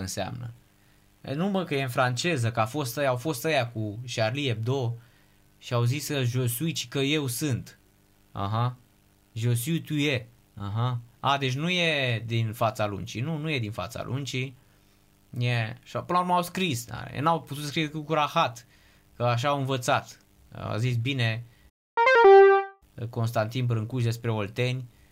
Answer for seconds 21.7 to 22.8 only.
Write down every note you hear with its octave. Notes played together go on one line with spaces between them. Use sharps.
A#4
C5
A#4
G4